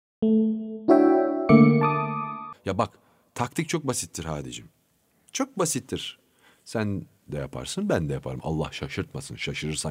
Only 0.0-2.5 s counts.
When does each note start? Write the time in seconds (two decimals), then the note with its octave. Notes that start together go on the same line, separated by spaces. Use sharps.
0.22 A3
0.88 D4 E4 F#4 C#5 E5 G5
1.49 D3 A3 A#3 E5 D6 C#7
1.81 A5 D6 D#6